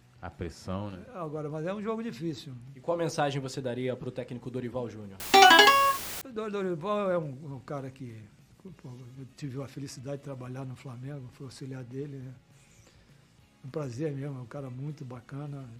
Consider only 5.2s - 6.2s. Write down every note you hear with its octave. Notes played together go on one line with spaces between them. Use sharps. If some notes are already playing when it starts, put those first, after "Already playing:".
G4
F#4
E4
G#4
C#5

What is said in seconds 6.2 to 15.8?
O Dor- Dorival é um, um cara que pô, eu tive a felicidade de trabalhar no Flamengo, fui auxiliar dele. Né? Um prazer mesmo, é um cara muito bacana.